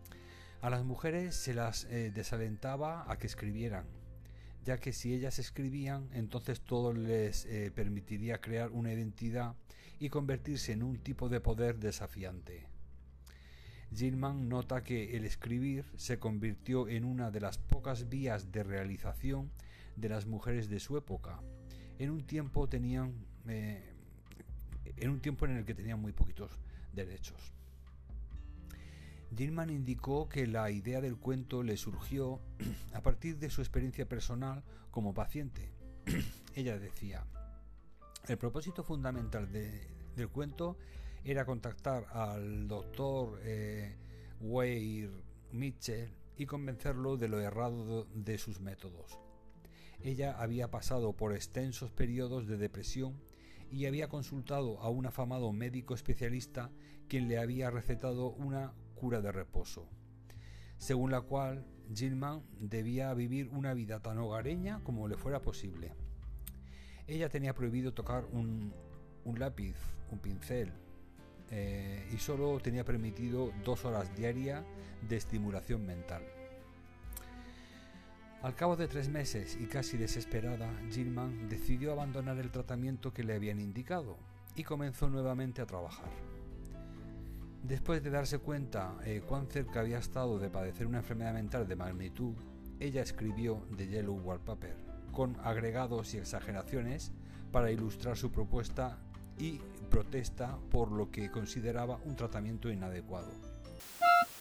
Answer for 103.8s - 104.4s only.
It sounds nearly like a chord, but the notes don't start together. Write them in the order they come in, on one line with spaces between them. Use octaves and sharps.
F5 E6 F6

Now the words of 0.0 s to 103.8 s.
A las mujeres se las eh, desalentaba a que escribieran, ya que si ellas escribían, entonces todo les eh, permitiría crear una identidad y convertirse en un tipo de poder desafiante. Gilman nota que el escribir se convirtió en una de las pocas vías de realización de las mujeres de su época. En un tiempo tenían eh, en un tiempo en el que tenían muy poquitos derechos. Gilman indicó que la idea del cuento le surgió a partir de su experiencia personal como paciente. Ella decía, el propósito fundamental del cuento era contactar al doctor eh, Weir Mitchell y convencerlo de lo errado de sus métodos. Ella había pasado por extensos periodos de depresión y había consultado a un afamado médico especialista quien le había recetado una cura de reposo, según la cual Gilman debía vivir una vida tan hogareña como le fuera posible. Ella tenía prohibido tocar un, un lápiz, un pincel, eh, y solo tenía permitido dos horas diarias de estimulación mental. Al cabo de tres meses y casi desesperada, Gilman decidió abandonar el tratamiento que le habían indicado y comenzó nuevamente a trabajar. Después de darse cuenta eh, cuán cerca había estado de padecer una enfermedad mental de magnitud, ella escribió The Yellow Wallpaper, con agregados y exageraciones para ilustrar su propuesta y protesta por lo que consideraba un tratamiento inadecuado.